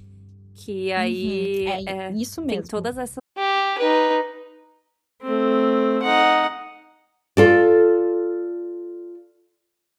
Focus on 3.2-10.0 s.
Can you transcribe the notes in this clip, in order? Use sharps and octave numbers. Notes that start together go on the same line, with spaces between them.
G4
D#4 B4
A3 C4
D#4 F#5
F4 A4 D5